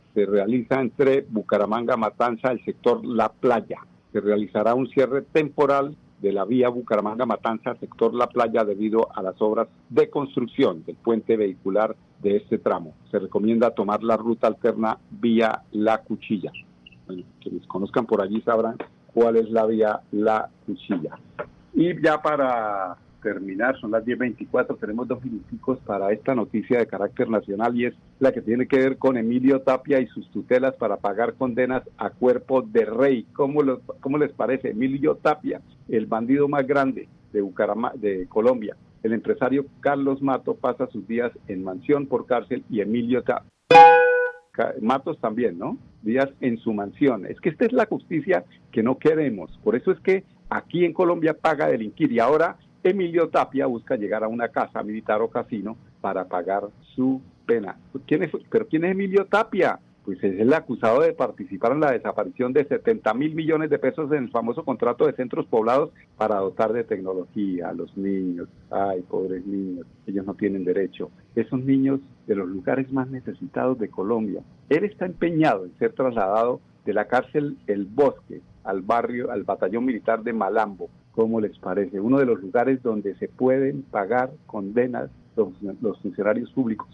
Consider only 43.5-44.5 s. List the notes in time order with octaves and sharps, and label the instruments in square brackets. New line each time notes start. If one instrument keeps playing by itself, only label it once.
[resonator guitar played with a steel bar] B4 G#5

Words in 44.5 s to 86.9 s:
Matos también, ¿no? Días en su mansión. Es que esta es la justicia que no queremos. Por eso es que aquí en Colombia paga delinquir y ahora Emilio Tapia busca llegar a una casa militar o casino para pagar su pena. ¿Quién es, ¿Pero quién es Emilio Tapia? Pues es el acusado de participar en la desaparición de 70 mil millones de pesos en el famoso contrato de centros poblados para dotar de tecnología a los niños. Ay, pobres niños, ellos no tienen derecho. Esos niños de los lugares más necesitados de Colombia. Él está empeñado en ser trasladado de la cárcel El Bosque al barrio, al batallón militar de Malambo, ¿Cómo les parece? Uno de los lugares donde se pueden pagar condenas los, los funcionarios públicos.